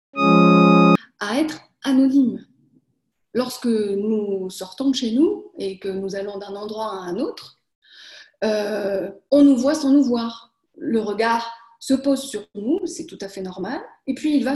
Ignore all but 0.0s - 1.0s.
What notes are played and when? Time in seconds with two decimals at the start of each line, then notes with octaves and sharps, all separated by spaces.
0.16 F3 G#3 C#4 D#6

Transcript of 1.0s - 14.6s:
à être anonymes. Lorsque nous sortons de chez nous et que nous allons d'un endroit à un autre, euh, on nous voit sans nous voir. Le regard se pose sur nous, c'est tout à fait normal, et puis il va